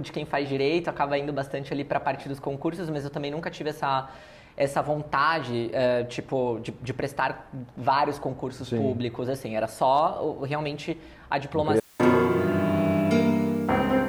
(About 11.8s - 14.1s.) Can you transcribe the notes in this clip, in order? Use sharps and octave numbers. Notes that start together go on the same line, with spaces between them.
F#2 B2 D#3 F3
G2 E3
A#3
C#2 C4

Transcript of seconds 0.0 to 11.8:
de quem faz direito, acaba indo bastante ali para a parte dos concursos, mas eu também nunca tive essa essa vontade, uh, tipo, de, de, prestar vários concursos Sim. públicos, assim, era só realmente a diplomacia.